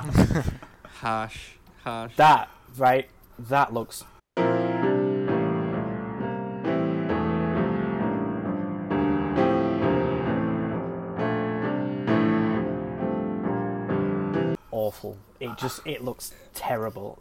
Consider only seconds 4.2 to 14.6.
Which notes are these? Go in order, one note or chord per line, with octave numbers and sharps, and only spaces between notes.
A#2 F3 C4 E4 A#4
C3 G3 D4
A1 A2 E3 G3 A#3
C2 A#2 A3
C3 G3 A#3
A2 E3 G3 C4 E4
E1 E2 E3 A3
C2 C3 F3 A3
A1 A2 G3 A#3 D4
A1 G2 F3
E1 D2 D3 G3 A#3
A2 F3 C4 E4 G4
E1 D2 C3 F3 A#3
A1 A2 E3 A3 C4
F1 F2 C3
A#1 A#2 A3
C3 G3 D4
A#1 A2 E3 A3 E4
D2 C3 F3
G2 F3 A3 C4 G4
A#1 A#2 G3 A#3
G1 F2 D3 G3
C3 E3